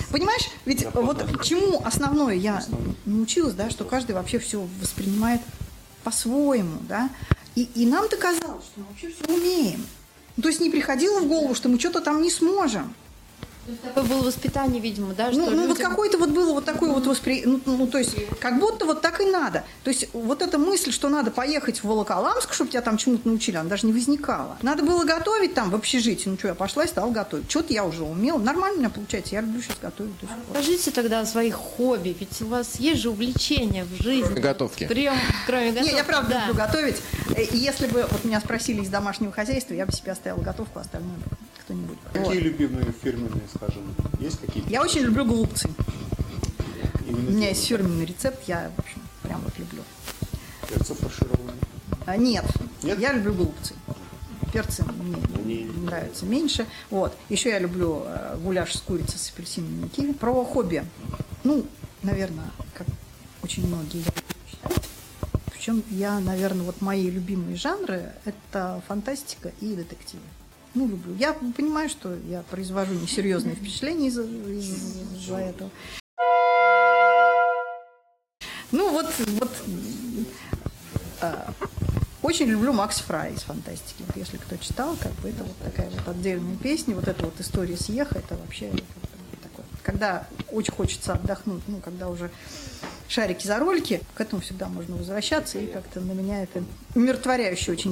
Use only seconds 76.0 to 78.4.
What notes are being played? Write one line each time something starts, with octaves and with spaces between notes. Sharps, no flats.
B4 F5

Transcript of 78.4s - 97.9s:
Ну, вот, вот очень люблю Макс Фрай из фантастики. Вот если кто читал, как бы это вот такая вот отдельная песня, вот эта вот история с Еха, это вообще это такое. Когда очень хочется отдохнуть, ну, когда уже шарики за ролики, к этому всегда можно возвращаться, и как-то на меня это умиротворяюще очень